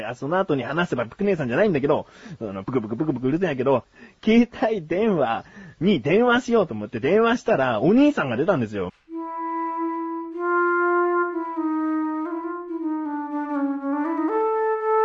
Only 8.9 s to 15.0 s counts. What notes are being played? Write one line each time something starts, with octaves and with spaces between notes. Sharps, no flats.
E4
F4
E4
D#4
F4
E4
F4
E4
D#4
D4
D4
D4
C#4
C#4
D4
E4
D#4
A4
A4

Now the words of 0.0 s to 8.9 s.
あ、その後に話せばぷく姉さんじゃないんだけど、その、ぷくぷくぷくぷくうるせえんやけど、携帯電話に電話しようと思って電話したら、お兄さんが出たんですよ。